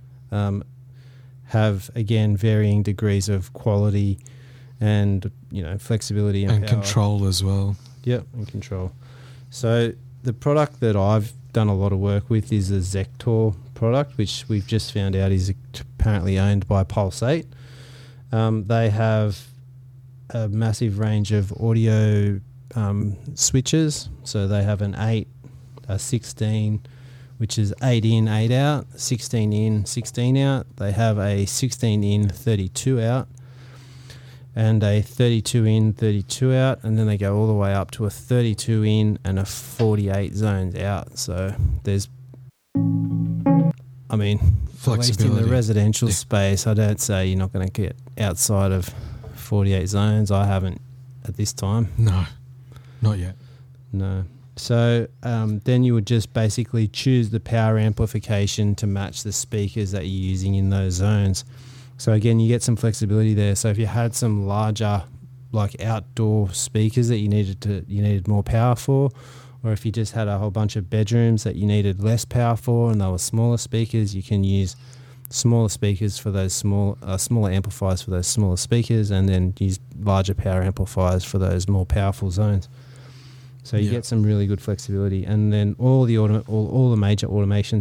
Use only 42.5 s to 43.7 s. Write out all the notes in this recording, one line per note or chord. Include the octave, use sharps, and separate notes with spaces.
A1 A2 E3 C#4
A1 A2 E3
G#1 C#3 E3 C#4